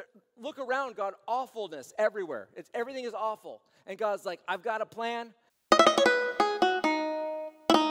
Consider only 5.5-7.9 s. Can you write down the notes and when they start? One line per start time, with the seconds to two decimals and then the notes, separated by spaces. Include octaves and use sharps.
5.72 D#5
5.79 E5
5.87 D#5
5.98 C#5
6.06 B4
6.40 G#4
6.62 F#4
6.84 D#4
7.70 E4
7.74 D#4